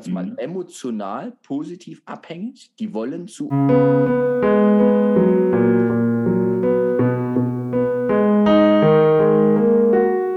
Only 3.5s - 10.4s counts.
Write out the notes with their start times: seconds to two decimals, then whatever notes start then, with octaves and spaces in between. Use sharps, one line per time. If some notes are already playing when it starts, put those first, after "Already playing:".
Already playing: C#3
3.69 B3
4.06 B3
4.42 G#3
4.79 B3
5.16 F#3
5.53 A#2
5.90 A#2
6.26 F#3
6.63 B3
6.99 B2
7.36 B2
7.73 B3
8.09 G#3
8.46 D#4
8.82 D#3
9.19 G#3
9.56 A#3
9.93 F#4